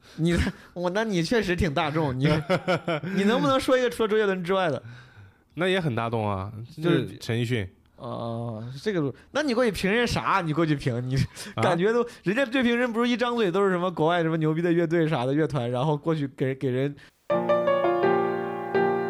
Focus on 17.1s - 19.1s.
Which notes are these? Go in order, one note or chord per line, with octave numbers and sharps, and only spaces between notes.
A#2 F3 D5
D5
C#5
F4
A#2 F3 G4
A#2 F3 G4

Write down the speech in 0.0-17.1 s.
你我那你确实挺大众，你你能不能说一个除了周杰伦之外的？那也很大众啊，就是是陈奕迅，哦，这个路，那你过去评人啥？你过去评，你啊感觉都、人家对评人不是一张嘴都是什么国外什么牛逼的乐队啥的乐团，然后过去给给人